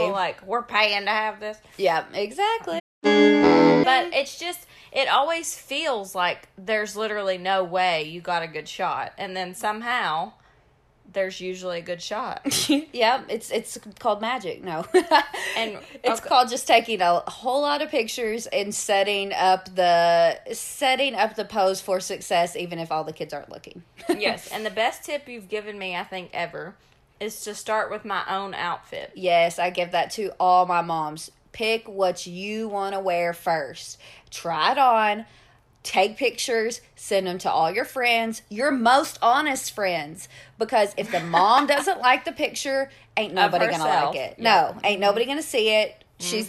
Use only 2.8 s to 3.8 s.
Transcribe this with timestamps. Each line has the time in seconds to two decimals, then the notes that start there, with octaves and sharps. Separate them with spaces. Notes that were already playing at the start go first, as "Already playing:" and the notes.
3.05 G#3 D4
3.42 E2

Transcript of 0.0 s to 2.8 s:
like, we're paying to have this. yeah, exactly.